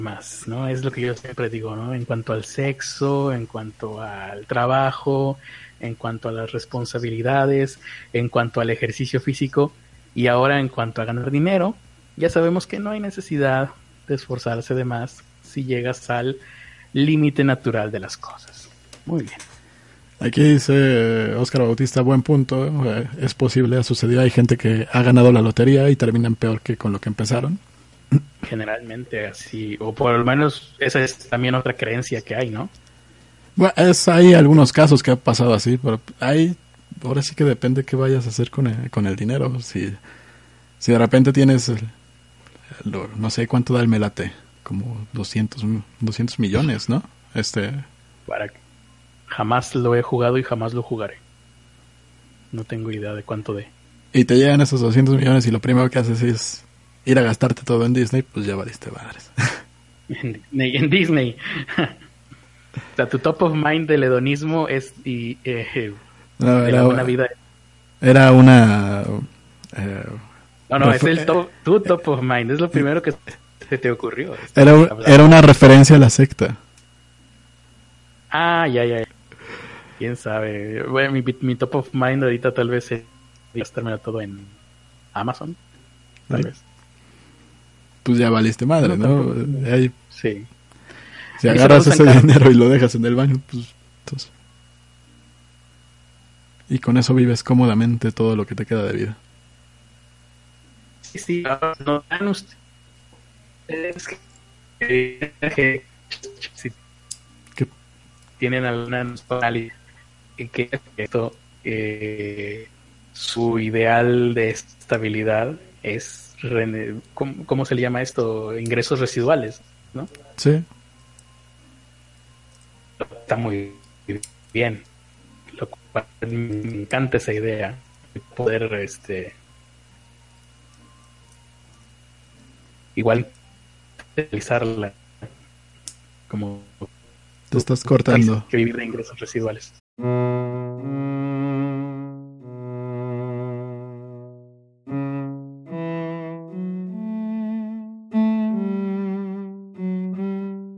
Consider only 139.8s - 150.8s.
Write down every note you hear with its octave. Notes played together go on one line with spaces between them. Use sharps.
B2
C#3
B2
C#3
E3
F#3
A3
A3
G3
F#3
G3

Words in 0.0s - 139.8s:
más, ¿no? Es lo que yo siempre digo, ¿no? En cuanto al sexo, en cuanto al trabajo, en cuanto a las responsabilidades, en cuanto al ejercicio físico y ahora en cuanto a ganar dinero, ya sabemos que no hay necesidad de esforzarse de más si llegas al límite natural de las cosas. Muy bien. Aquí dice Oscar Bautista, buen punto. eh, es posible, ha sucedido. Hay gente que ha ganado la lotería y terminan peor que con lo que empezaron. Generalmente así, o por lo menos esa es también otra creencia que hay, ¿no? Bueno, es, hay algunos casos que ha pasado así, pero hay, ahora sí que depende qué vayas a hacer con el, con el dinero. Si, Si de repente tienes, el- no sé cuánto da el melate, como 200, 200 millones, ¿no? Este, Para Jamás lo he jugado y jamás lo jugaré. No tengo idea de cuánto de. y te llegan esos 200 millones y lo primero que haces es ir a gastarte todo en Disney, pues ya valiste madres. En Disney. En Disney. o sea, tu top of mind del hedonismo es y, eh, No, era, buena vida. era una... eh, No, no, es Refu- el top, tu top of mind. Es lo primero que se te ocurrió. era, era una referencia a la secta. Ah, ya, ya. Quién sabe. Bueno, mi, mi top of mind ahorita tal vez es gastármelo todo en Amazon. Tal vez. Pues ya valiste madre, No, ¿no? Ahí, Sí. si agarras ese dinero y lo dejas en el baño, pues... entonces- Y con eso vives cómodamente todo lo que te queda de vida. Sí, sí. No dan ustedes que, ¿Qué? tienen alguna nostalgia y que esto eh, su ideal de estabilidad es ¿cómo, cómo se le llama esto? ingresos residuales, ¿no? Sí, está muy bien. Lo cual me encanta esa idea de poder este igual utilizarla como te estás cortando. que vivir de ingresos residuales.